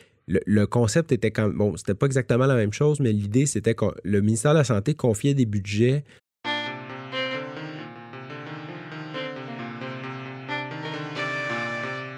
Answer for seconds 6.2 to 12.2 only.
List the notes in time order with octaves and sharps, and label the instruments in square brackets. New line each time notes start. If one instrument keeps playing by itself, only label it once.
[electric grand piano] A#2 [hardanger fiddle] D4
[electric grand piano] C3
C3
[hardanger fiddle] C4
[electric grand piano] D3
D#3
A#2
A#2
C3
D3
D#3
F3
D#3
[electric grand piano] D3 [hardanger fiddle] C4
[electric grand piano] C3
[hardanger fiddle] A#3
[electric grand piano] A#2
[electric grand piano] C3 [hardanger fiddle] C4
[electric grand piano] C3
C3
[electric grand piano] C3 [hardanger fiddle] D4
[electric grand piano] D#3
[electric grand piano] D#3 [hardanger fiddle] A#4
[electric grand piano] D3
[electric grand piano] C3 [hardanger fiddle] D5
[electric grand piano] A#2
C3